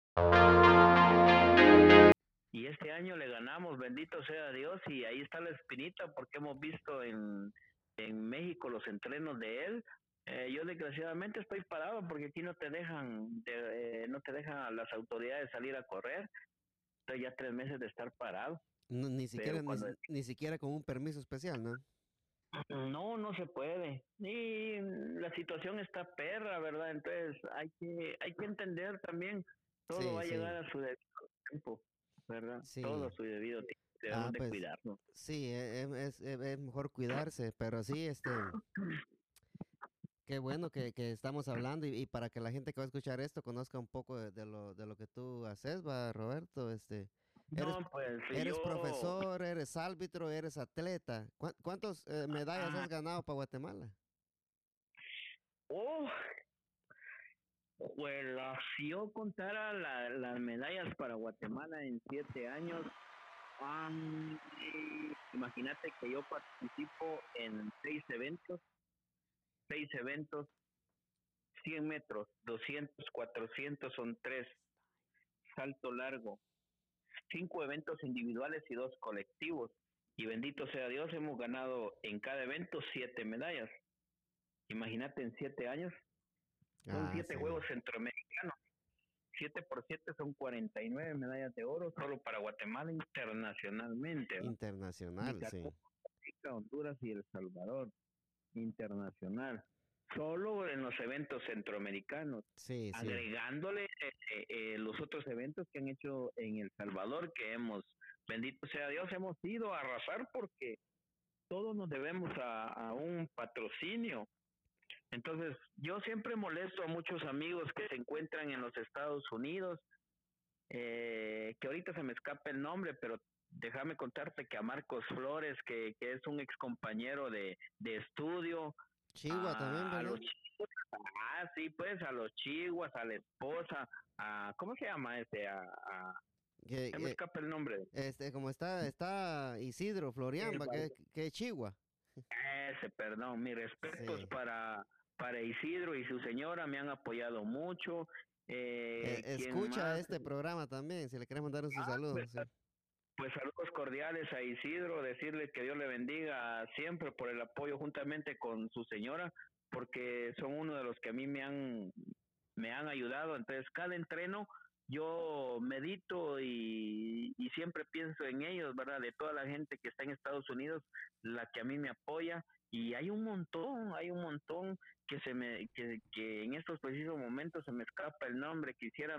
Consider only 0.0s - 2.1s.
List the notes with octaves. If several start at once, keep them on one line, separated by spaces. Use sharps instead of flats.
F2
F3 A#3 F4
F2
F3 A#3 F4
F2
F3 A#3 F4
F2
F3 A#3 F4
F2
F3 G#3 D#4 G#4
F2
F3 G#3 D#4 G#4